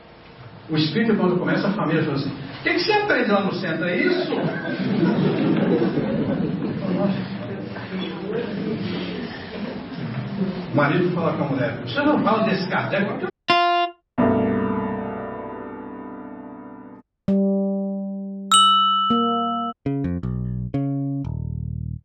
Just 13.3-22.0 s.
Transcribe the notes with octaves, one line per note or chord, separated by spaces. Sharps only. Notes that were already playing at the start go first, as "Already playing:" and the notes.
F4
C2 G2 B2 A3 A#3
G3
E6 F#7
A#3
C#3
F2
B1
C#3
D#1